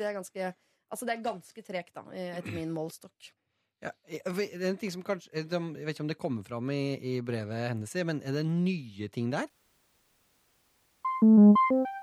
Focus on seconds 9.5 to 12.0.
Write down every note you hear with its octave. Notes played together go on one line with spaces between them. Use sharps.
C6
A3
G#3
C6
C4
G5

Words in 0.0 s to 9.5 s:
Det er ganske, altså det er ganske tregt, da, etter min målestokk. Ja, det er en ting som kanskje Jeg vet ikke om det kommer fram i, i brevet hennes, men er det nye ting der?